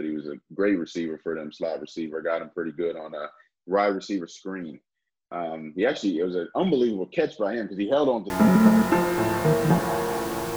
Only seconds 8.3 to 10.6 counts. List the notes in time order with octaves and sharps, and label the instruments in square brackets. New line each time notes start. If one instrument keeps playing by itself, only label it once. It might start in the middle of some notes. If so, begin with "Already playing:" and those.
Already playing: [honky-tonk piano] F#2 F3
[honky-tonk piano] F#1 [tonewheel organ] A3
[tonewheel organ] F#3
A3
[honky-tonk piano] F#1
F3
A2
[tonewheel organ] D#3 [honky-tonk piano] A#3
[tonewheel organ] D#3
[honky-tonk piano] A1 [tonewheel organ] F3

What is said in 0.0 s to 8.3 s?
He was a great receiver for them, slot receiver. I got him pretty good on a wide receiver screen. Um, he actually it was an unbelievable catch by him because he held on to